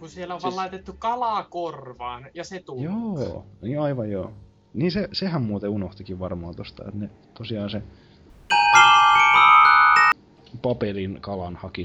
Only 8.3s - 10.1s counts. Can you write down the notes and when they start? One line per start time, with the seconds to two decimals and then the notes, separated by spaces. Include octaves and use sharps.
8.50 G#5 A#5 G6 D#7 F#7
8.73 A5 D6 F6 C7 E7 G7
9.15 C#7 D7
9.34 B5 D#6 E6
9.65 F#6
9.96 A#6 E7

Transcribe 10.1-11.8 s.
papelin kalan haki